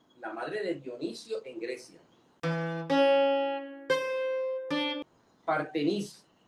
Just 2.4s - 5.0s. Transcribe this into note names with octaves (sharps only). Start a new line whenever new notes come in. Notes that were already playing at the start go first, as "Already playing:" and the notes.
E3
C#4
C5
D4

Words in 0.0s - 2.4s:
la madre de Dionisio en Grecia.